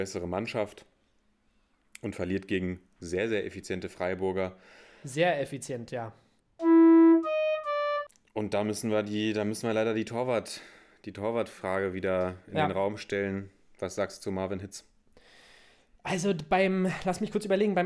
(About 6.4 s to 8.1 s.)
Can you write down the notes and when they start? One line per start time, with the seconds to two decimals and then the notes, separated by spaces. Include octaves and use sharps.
6.62 E4
7.24 D#5
7.64 D5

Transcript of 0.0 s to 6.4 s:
bessere Mannschaft und verliert gegen sehr, sehr effiziente Freiburger. Sehr effizient, ja.